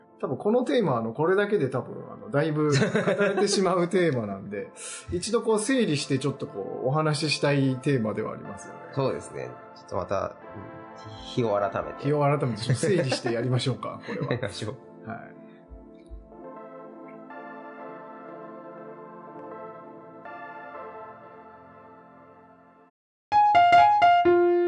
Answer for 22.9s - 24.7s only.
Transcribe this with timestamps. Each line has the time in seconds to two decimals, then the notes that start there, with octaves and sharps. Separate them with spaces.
23.32 G#5
23.55 F5
23.72 F5
23.78 G#5
24.02 F5
24.25 F4